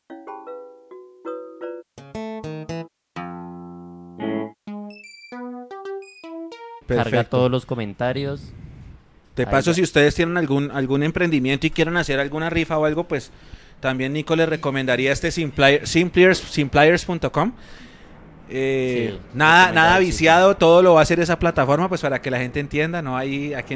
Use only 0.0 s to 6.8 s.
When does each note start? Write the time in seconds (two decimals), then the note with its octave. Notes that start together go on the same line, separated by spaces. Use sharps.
0.10 C#4 E4 C#5 F5
0.27 G4 G#4 C5 G5 A5 B5
0.47 B4 F5
0.91 F#4
1.25 E4 F#4 B4 C#5 D#6
1.61 F4 B4 C5 D5 A#5
1.98 C#3
2.15 A3
2.44 D#3
2.69 E3
3.16 F2
4.20 A2 G#3 C#4 E4
4.67 G#3
4.90 E7
5.04 D7
5.32 B3
5.71 G4
5.85 G4
6.02 D#7
6.24 E4
6.52 A#4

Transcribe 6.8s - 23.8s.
Carga todos los comentarios. De paso, si ustedes tienen algún, algún emprendimiento y quieren hacer alguna rifa o algo, pues también Nico les recomendaría este Simplier- Simpliers, simpliers.com. Eh, Sí, nada, nada sí. viciado, todo lo va a hacer esa plataforma, pues para que la gente entienda, no hay, aquí